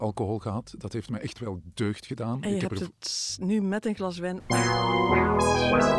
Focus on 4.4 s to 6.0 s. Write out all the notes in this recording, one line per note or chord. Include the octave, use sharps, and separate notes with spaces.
A#2 F#3 B3 C6
E2 B2 G#3 B3
G#5
G5
C2 C3 D#3 G#3 B3
E5